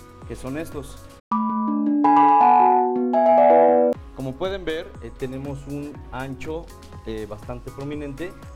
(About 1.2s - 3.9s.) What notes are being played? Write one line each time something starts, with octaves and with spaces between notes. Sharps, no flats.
A3 B5 D6
A3
D4
D4
A4 G#5 B5
B5 D6
A4
G#5 B5
B3 F#5 A5
F#4
B3
B3
B3 E5 G#5
E5 G#5
B3
D5 F#5
E4 B4 D5
B3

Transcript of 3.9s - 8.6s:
Como pueden ver, eh, tenemos un ancho eh, bastante prominente